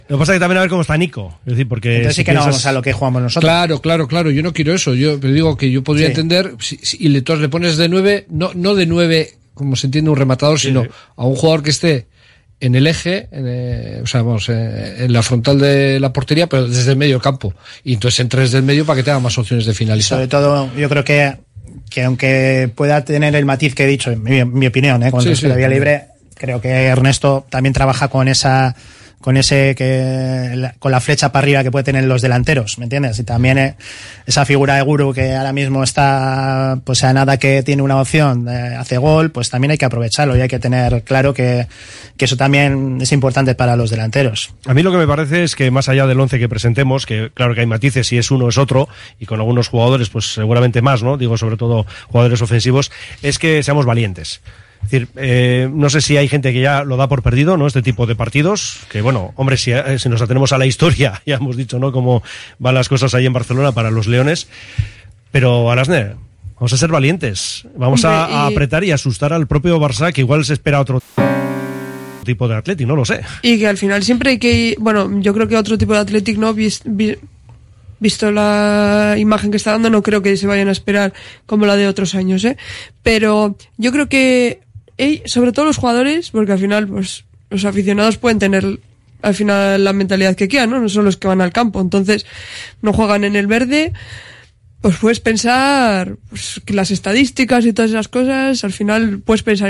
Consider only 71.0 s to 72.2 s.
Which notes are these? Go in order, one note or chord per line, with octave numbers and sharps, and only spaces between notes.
C3 G3 C#4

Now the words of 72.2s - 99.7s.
tipo de Athletic, no lo sé. Y que al final siempre hay que bueno, yo creo que otro tipo de Athletic, ¿no? Vis, vis, visto la imagen que está dando, no creo que se vayan a esperar como la de otros años, ¿eh? Pero yo creo que sobre todo los jugadores, porque al final, pues, los aficionados pueden tener al final la mentalidad que quieran, ¿no? No son los que van al campo. Entonces, no juegan en el verde. Pues puedes pensar pues, que las estadísticas y todas esas cosas, al final puedes pensar